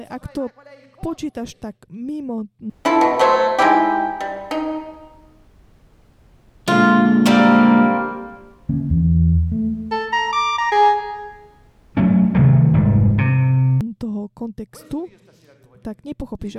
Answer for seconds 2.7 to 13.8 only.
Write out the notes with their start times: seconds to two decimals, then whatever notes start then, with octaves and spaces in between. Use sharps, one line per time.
2.85 F3 E4 A4
3.01 B2
3.19 F#3 A3 C5 C#5
3.59 G#3 D#4 E4 G4
4.20 G3
4.51 D#4
6.68 A#2 D3 G#3 F4
7.26 G3 A#3 C4
8.69 D3 A#3 C#4
8.90 E2
9.52 A3
9.91 A4
10.13 A#5
10.33 D6
10.58 A#5
10.72 G#4
11.97 F#3 A3 C#4
12.35 C3 D#3 F#3 A3
12.74 F1 G#2 G3
13.18 C3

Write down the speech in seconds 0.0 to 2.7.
ak to počítaš tak mimo